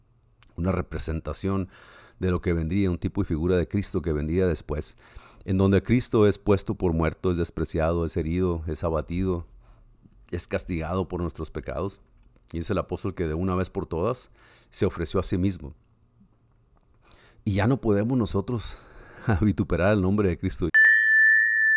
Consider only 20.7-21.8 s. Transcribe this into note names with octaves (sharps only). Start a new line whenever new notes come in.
A6
A#6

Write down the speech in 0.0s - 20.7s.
una representación de lo que vendría, un tipo y figura de Cristo que vendría después, en donde Cristo es puesto por muerto, es despreciado, es herido, es abatido, es castigado por nuestros pecados. Y dice el apóstol que de una vez por todas se ofreció a sí mismo. Y ya no podemos nosotros vituperar el nombre de Cristo.